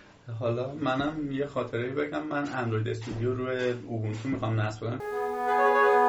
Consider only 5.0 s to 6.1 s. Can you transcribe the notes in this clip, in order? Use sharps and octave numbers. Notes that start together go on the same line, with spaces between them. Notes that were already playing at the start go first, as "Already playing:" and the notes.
Already playing: G#4
B3
B3
G#4 B4
C#5
G#4 B4
C#5
B3 B4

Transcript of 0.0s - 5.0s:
حالا منم یه خاطره بگم. من Android Studio روی اوبونتو می‌خوام نصب کنم.